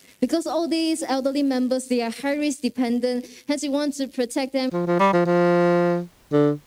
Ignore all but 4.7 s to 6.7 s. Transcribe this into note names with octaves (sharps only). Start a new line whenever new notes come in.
F3
F3
G3
F3
F3
D3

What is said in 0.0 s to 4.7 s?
Because all these elderly members, they are high risk dependent. Hence, we want to protect them.